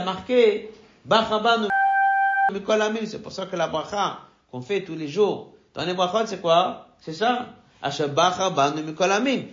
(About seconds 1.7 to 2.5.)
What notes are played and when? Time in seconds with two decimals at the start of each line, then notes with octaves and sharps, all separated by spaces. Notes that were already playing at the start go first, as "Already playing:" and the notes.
Already playing: G5
2.34 G5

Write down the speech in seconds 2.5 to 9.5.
Mikolamim, c'est pour ça que la bracha qu'on fait tous les jours, dans les brachot, c'est quoi? C'est ça? Mikolamim.